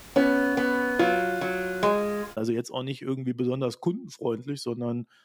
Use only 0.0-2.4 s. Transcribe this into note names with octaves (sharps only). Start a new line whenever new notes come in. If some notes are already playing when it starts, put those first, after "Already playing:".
B3 C#4
B3
F#3 F4
F#3
G#3